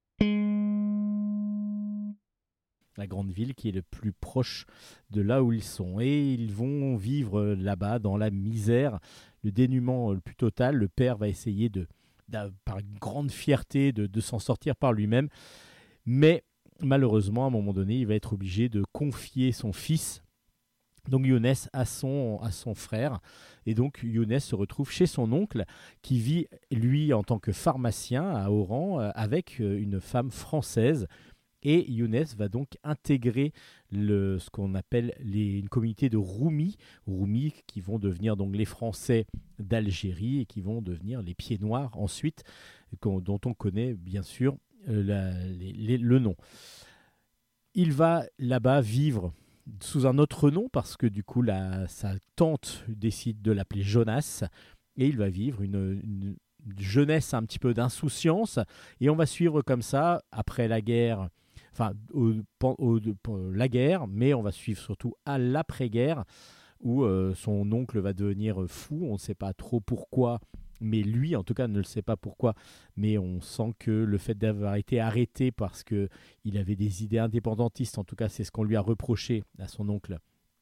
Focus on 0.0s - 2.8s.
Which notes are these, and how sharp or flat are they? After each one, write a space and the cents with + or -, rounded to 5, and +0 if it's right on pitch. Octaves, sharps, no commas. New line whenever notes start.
G#3 +0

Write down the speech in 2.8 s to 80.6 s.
la grande ville qui est le plus proche de là où ils sont. Et ils vont vivre là-bas dans la misère, le dénuement le plus total. Le père va essayer de, par grande fierté de, s'en sortir par lui-même. Mais malheureusement, à un moment donné, il va être obligé de confier son fils. Donc Younes à son, à son frère. Et donc Younes se retrouve chez son oncle qui vit, lui, en tant que pharmacien à Oran euh, avec euh, une femme française et Younes va donc intégrer le, ce qu'on appelle une communauté de Roumi, Roumi qui vont devenir donc les Français d'Algérie et qui vont devenir les Pieds Noirs ensuite, dont on connaît bien sûr euh, le nom. Il va là-bas vivre sous un autre nom parce que du coup la, sa tante décide de l'appeler Jonas et il va vivre une jeunesse un petit peu d'insouciance et on va suivre comme ça après la guerre enfin, la guerre, mais on va suivre surtout à l'après-guerre, où euh, son oncle va devenir fou, on ne sait pas trop pourquoi, mais lui en tout cas ne le sait pas pourquoi, mais on sent que le fait d'avoir été arrêté parce que il avait des idées indépendantistes, en tout cas c'est ce qu'on lui a reproché à son oncle,